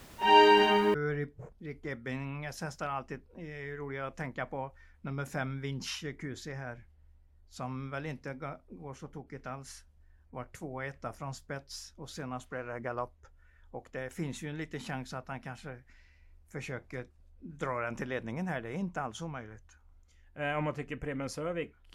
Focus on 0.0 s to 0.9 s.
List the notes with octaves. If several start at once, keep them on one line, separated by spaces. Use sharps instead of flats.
G#3 D#4 G5 A#5